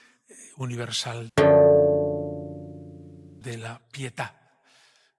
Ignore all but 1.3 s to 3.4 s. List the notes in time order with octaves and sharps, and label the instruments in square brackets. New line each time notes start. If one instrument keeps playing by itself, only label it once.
[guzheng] F#2 D3 F3 A3 G5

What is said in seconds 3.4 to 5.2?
de la piedad